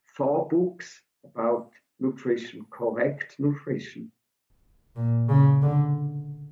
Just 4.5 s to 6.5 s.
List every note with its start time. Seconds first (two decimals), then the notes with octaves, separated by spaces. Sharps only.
4.96 A#2
5.28 C#3
5.62 D3